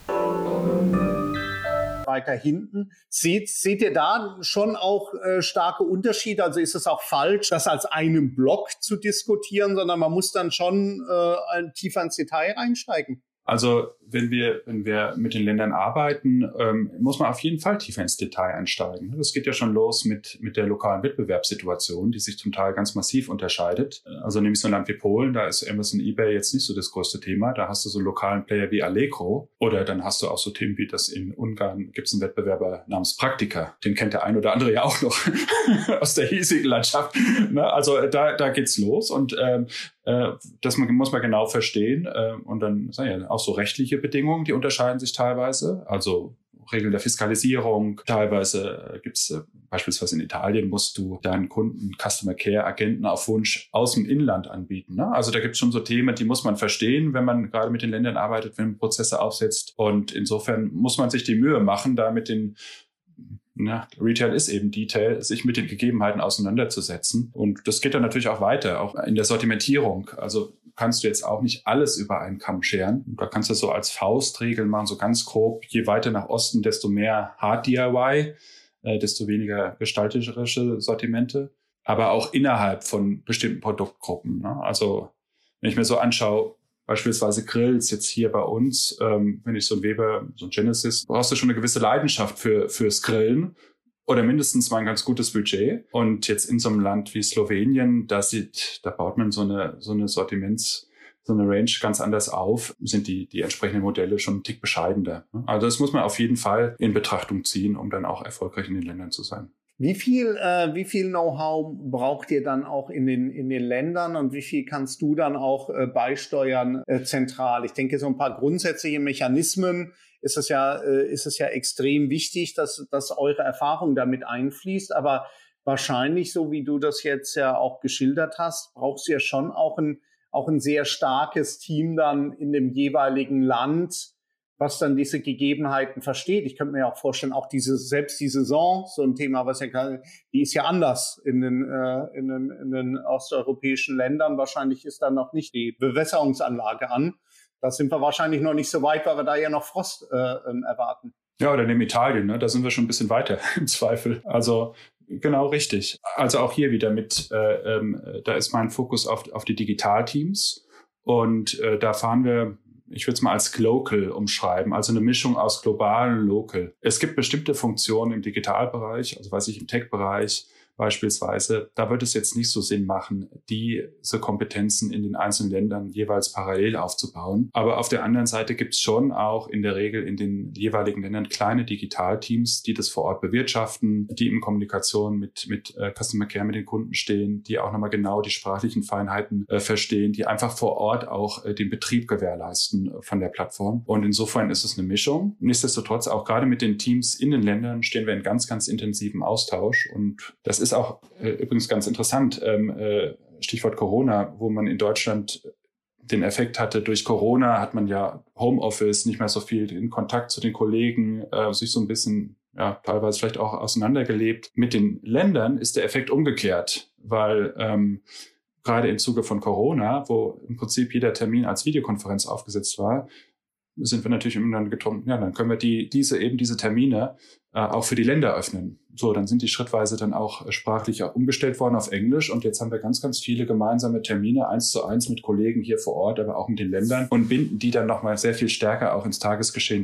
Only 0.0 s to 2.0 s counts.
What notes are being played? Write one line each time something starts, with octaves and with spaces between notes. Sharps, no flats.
F3 G3 D4 A4 B4 C#5
D#3 F3 G3 B3 C4 D#4
F#2 A2 C3 D#3 F3
G1 G2 D5 D#6
E6 G6 A6 B6
G1 D4 E5